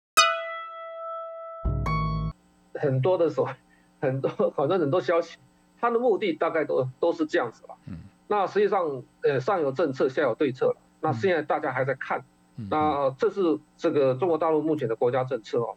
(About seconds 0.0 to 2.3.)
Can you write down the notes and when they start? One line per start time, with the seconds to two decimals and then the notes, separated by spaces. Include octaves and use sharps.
0.17 E5 D#6 F#6
1.65 B1 G#2 C#3
1.86 A1 D#3 C#6